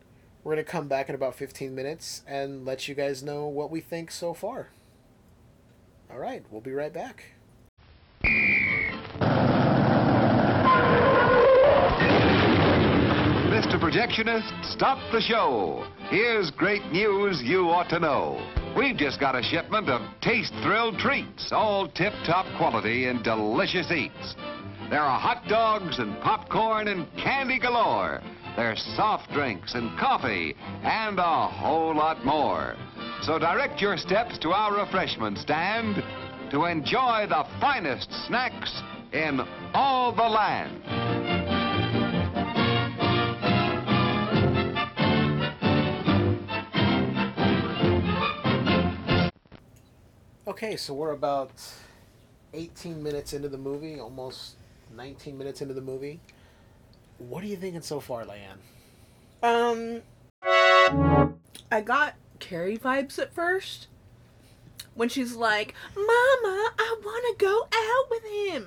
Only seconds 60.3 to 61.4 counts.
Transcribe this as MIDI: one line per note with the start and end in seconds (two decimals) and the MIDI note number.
60.45 60.87 66
60.45 60.87 73
60.45 60.87 76
60.45 60.87 78
60.90 61.22 40
60.90 61.22 50
60.90 61.22 61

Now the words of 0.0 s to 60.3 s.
We're going to come back in about 15 minutes and let you guys know what we think so far. All right, we'll be right back. Mr. Projectionist, stop the show. Here's great news you ought to know. We've just got a shipment of taste thrilled treats, all tip top quality and delicious eats. There are hot dogs and popcorn and candy galore. There's soft drinks and coffee and a whole lot more. So direct your steps to our refreshment stand to enjoy the finest snacks in all the land. Okay, so we're about 18 minutes into the movie, almost 19 minutes into the movie. What are you thinking so far, Leanne? Um,